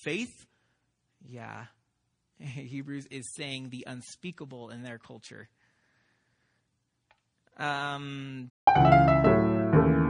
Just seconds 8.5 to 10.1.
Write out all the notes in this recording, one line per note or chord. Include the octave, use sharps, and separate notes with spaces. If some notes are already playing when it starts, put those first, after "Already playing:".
G5
C#2 C#3 E3 F#5
E5
F5
E5
A2 F#3 A3 E5
D#2 C#3 E3 A3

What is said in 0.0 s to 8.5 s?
faith? Yeah. Hebrews is saying the unspeakable in their culture. Um,